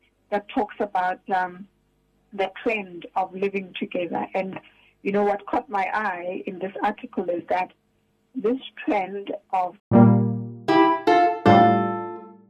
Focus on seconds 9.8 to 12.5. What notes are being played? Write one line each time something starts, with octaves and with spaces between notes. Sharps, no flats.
A#2 G3 A#3
E4 G4
F4 A4
A2 G3 D4 F4 G4 A4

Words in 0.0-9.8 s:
that talks about um, the trend of living together. And you know what caught my eye in this article is that this trend of